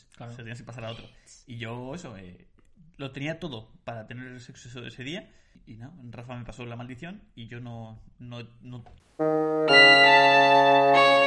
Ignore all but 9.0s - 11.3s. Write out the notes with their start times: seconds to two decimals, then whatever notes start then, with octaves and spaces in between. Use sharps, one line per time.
9.20 D#3
9.69 C#3 F6 B6
10.06 A5
10.94 C#5